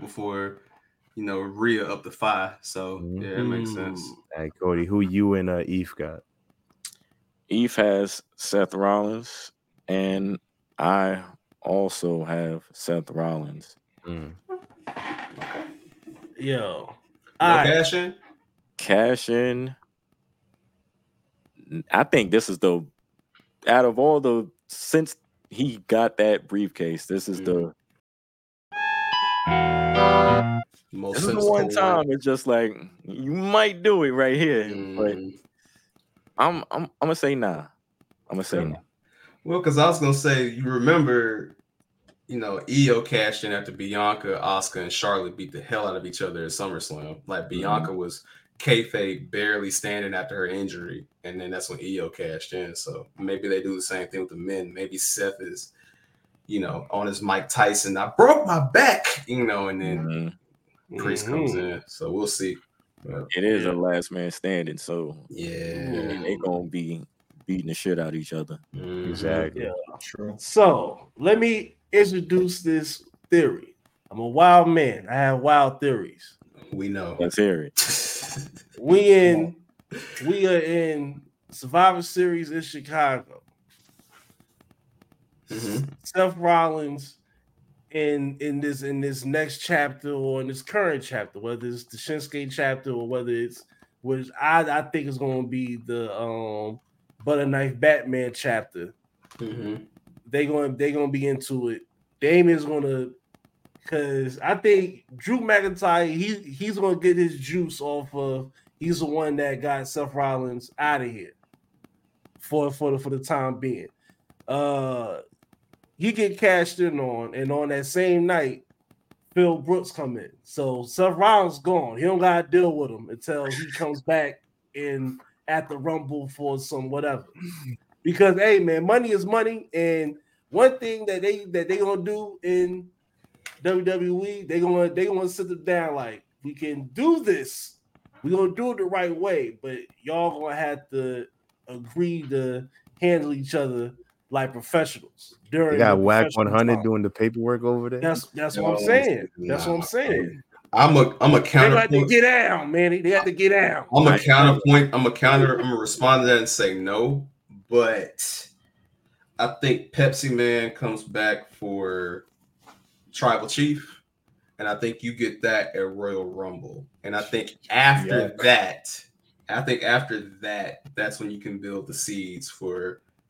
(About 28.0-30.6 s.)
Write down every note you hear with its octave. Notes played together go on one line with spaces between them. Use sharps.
G#5 A5
B5
E2 F#4 F5
G3 B3 G4
A#2